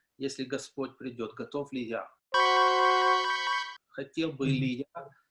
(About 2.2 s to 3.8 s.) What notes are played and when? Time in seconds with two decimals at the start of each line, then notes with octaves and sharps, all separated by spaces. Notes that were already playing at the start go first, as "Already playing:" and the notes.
2.34 F#4 C5 B5 C#6 G6